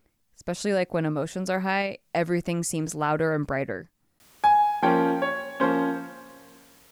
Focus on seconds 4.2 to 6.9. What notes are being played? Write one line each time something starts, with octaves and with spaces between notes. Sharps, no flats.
G#5
F3 A#3 C#4 G5
C#5
F3 A#3 C#4 C5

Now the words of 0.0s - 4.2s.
especially like when emotions are high everything seems louder and brighter